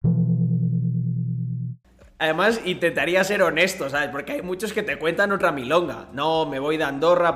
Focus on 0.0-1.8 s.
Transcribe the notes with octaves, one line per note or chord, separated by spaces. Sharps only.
B2 E3 F3